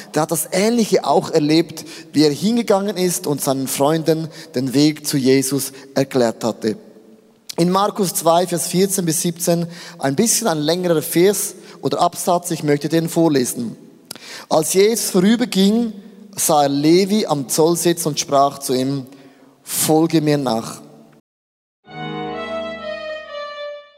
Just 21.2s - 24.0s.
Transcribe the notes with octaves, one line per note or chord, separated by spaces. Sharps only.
D#2 D#3 G#3 F#5
E5
D#5
D5